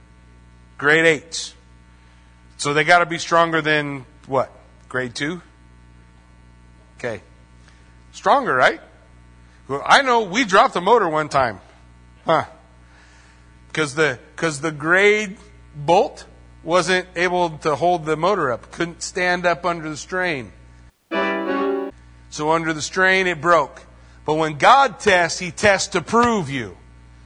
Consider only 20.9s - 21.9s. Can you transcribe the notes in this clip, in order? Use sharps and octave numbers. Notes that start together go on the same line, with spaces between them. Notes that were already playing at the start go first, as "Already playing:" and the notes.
G3 C#4 E4 B4 D5
G3 C#4 F#4 C#5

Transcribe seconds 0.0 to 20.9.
Grade eights. So they got to be stronger than what? Grade 2? Okay. Stronger, right? Well, I know we dropped the motor one time. Huh. Because the, cause the grade bolt wasn't able to hold the motor up, couldn't stand up under the strain.